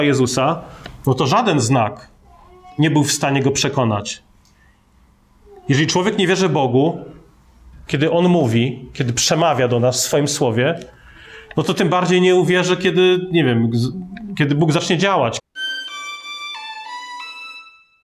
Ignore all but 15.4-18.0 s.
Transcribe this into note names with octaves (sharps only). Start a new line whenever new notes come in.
G6
D6
D6
A5
B5
E6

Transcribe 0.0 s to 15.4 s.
Jezusa, no to żaden znak nie był w stanie go przekonać. Jeżeli człowiek nie wierzy Bogu, kiedy On mówi, kiedy przemawia do nas w swoim słowie, no to tym bardziej nie uwierzy, kiedy, nie wiem, kiedy Bóg zacznie działać,